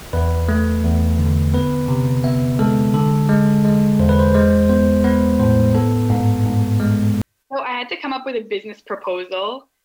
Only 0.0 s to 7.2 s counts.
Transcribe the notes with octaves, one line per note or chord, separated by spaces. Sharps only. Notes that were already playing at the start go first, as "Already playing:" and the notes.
E2 B4
A3
E2
D3
B3 B4
C3
B3 E5
G#3 A4
D3 A4
G#3
G#3
E2 C5
B4
C5
G#3 C5
B3 C5
B3 B4
A2 C5
B3 A4
G#2
G#2
G#3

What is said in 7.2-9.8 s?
So I had to come up with a business proposal,